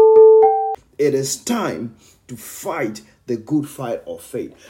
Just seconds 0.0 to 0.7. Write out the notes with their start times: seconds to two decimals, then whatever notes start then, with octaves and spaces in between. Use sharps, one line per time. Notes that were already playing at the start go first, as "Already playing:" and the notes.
Already playing: A4 A5
0.16 A4
0.43 G5